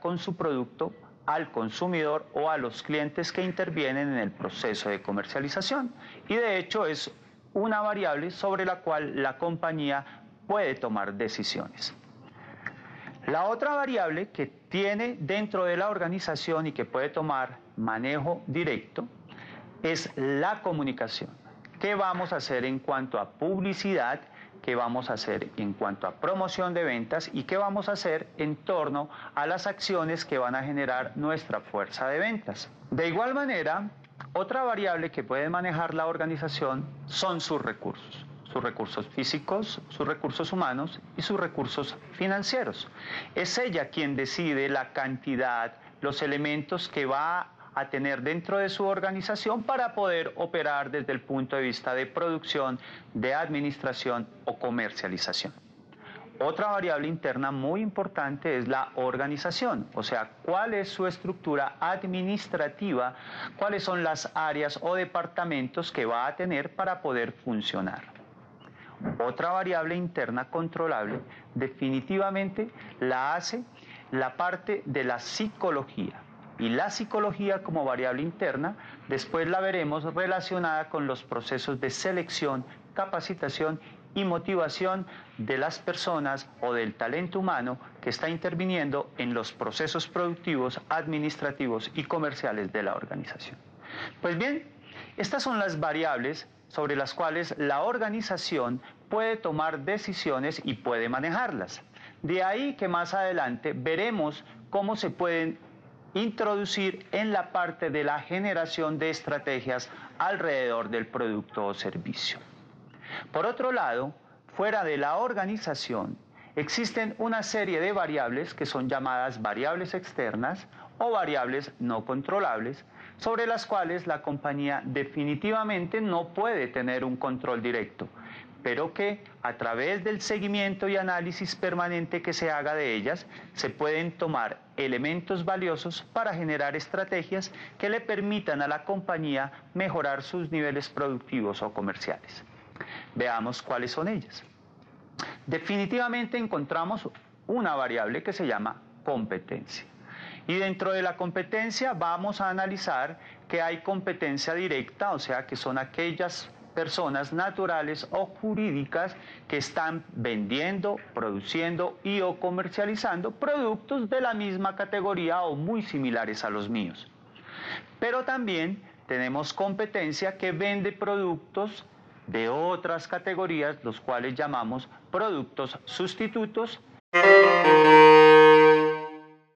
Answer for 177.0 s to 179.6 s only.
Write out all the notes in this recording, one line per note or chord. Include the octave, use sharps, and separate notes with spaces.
F3
G3
F3
D#3
D#3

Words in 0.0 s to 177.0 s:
con su producto al consumidor o a los clientes que intervienen en el proceso de comercialización. Y de hecho es una variable sobre la cual la compañía puede tomar decisiones. La otra variable que tiene dentro de la organización y que puede tomar manejo directo es la comunicación. ¿Qué vamos a hacer en cuanto a publicidad? ¿Qué vamos a hacer en cuanto a promoción de ventas? ¿Y qué vamos a hacer en torno a las acciones que van a generar nuestra fuerza de ventas? De igual manera, otra variable que puede manejar la organización son sus recursos sus recursos físicos, sus recursos humanos y sus recursos financieros. Es ella quien decide la cantidad, los elementos que va a tener dentro de su organización para poder operar desde el punto de vista de producción, de administración o comercialización. Otra variable interna muy importante es la organización, o sea, cuál es su estructura administrativa, cuáles son las áreas o departamentos que va a tener para poder funcionar. Otra variable interna controlable definitivamente la hace la parte de la psicología. Y la psicología como variable interna, después la veremos relacionada con los procesos de selección, capacitación y motivación de las personas o del talento humano que está interviniendo en los procesos productivos, administrativos y comerciales de la organización. Pues bien, estas son las variables sobre las cuales la organización puede tomar decisiones y puede manejarlas. De ahí que más adelante veremos cómo se pueden introducir en la parte de la generación de estrategias alrededor del producto o servicio. Por otro lado, fuera de la organización, existen una serie de variables que son llamadas variables externas o variables no controlables, sobre las cuales la compañía definitivamente no puede tener un control directo, pero que a través del seguimiento y análisis permanente que se haga de ellas, se pueden tomar elementos valiosos para generar estrategias que le permitan a la compañía mejorar sus niveles productivos o comerciales. Veamos cuáles son ellas. Definitivamente encontramos una variable que se llama competencia. Y dentro de la competencia vamos a analizar que hay competencia directa, o sea, que son aquellas personas naturales o jurídicas que están vendiendo, produciendo y o comercializando productos de la misma categoría o muy similares a los míos. Pero también tenemos competencia que vende productos de otras categorías, los cuales llamamos productos sustitutos